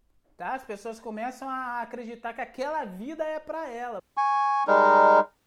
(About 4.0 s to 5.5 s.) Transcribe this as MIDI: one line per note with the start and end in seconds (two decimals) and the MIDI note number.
4.17 4.63 80
4.17 4.63 85
4.67 5.20 55
4.67 5.20 56
4.67 5.20 63
4.67 5.20 70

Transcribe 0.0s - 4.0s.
Tá? As pessoas começam a acreditar que aquela vida é para ela.